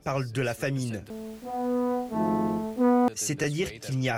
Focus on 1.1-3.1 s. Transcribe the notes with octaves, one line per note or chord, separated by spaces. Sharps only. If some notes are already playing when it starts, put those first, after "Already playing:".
Already playing: A3
B3
G#1 G#2 F3 A3
B3